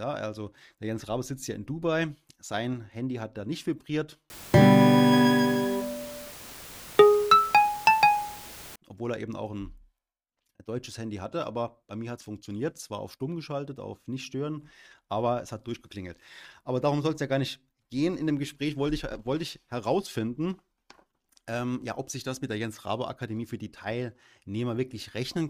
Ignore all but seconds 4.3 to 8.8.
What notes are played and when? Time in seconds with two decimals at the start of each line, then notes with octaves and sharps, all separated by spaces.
4.54 B2 D3 G3 B3 G#6
6.99 G#4
7.31 E6
7.55 G#5
7.87 A5
8.03 G#5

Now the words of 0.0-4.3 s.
Ja, also der Jens Rabe sitzt ja in Dubai, sein Handy hat da nicht vibriert,